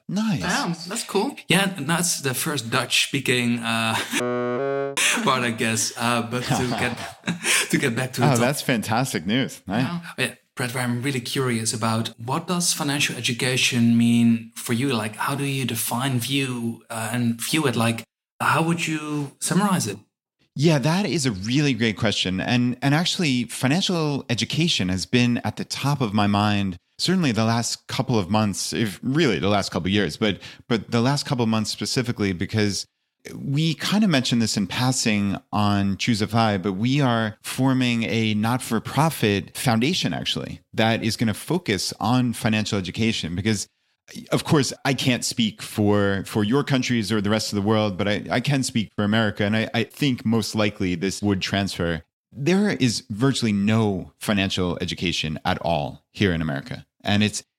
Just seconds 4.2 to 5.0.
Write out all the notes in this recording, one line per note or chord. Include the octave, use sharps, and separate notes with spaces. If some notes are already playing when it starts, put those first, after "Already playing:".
Already playing: B2
C#3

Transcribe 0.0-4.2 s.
Nice. Damn, that's cool. Yeah, that's the first Dutch speaking uh,